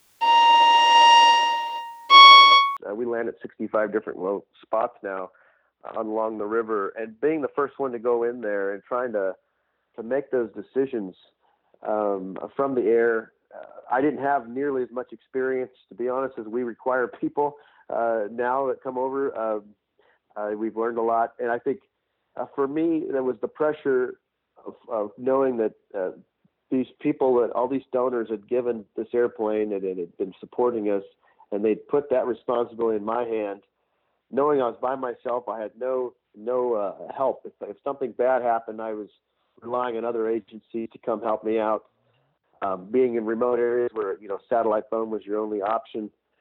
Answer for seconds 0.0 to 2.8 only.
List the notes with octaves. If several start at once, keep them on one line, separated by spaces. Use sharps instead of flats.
A#5
C#6